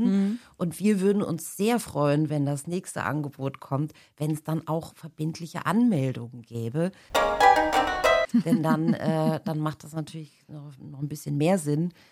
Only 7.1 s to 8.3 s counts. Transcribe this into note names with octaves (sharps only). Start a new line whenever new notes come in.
G#3 A#3 C#4
G4 B4 G#5
D#4
D3 D#3 G#3 C4
F#4
C5 D#5 E5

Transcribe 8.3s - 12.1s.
Denn dann, äh, dann macht das natürlich noch, noch ein bisschen mehr Sinn,